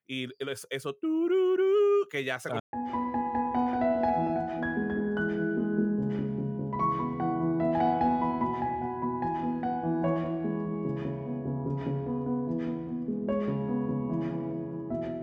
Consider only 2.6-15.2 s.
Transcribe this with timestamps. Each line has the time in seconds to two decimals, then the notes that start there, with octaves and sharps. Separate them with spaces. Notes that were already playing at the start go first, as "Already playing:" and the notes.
2.73 B3 G#5
2.93 B3 B5
3.14 B3 G#5
3.34 B3 G#5
3.55 B3 F#5
3.73 B3 F#5
3.81 E5
3.95 B3
4.03 G#5
4.08 F#5
4.15 E3
4.27 E5
4.36 E3 F#5
4.56 B3
4.63 G#6
4.77 G#3
4.90 G#6
4.97 G#3
5.17 E3 F#6
5.37 E3
5.57 G#3
5.78 G#3
5.98 C#3
6.18 C#3
6.38 C#3
6.59 C#3
6.73 B5
6.79 E3 C#6
6.99 B3 B5
7.20 E3 F#5
7.40 E3
7.60 B3 E5
7.75 G#5
7.80 B3 F#5
8.01 B3 G#5
8.21 E3 B5
8.41 B2 B5
8.62 B2 G#5
8.81 B2 F#5
9.02 B2 B5
9.22 E3 G#5
9.43 B3
9.63 B3 F#5
9.83 E3
10.03 E3 C#5
10.24 E3
10.44 G#3
10.64 E3
10.85 C#3
11.05 C#3
11.25 B3
11.45 C#3
11.66 C#3
11.86 C#3
12.06 B3
12.26 B3
12.47 E3
12.67 B3
12.87 B3
13.08 G#3
13.28 G#3 C#5
13.48 C#3
13.69 B3
13.89 C#3
14.09 E3
14.29 E3
14.50 E3
14.70 E3
14.90 B2 E5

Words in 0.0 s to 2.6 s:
y eso que ya se Ajá.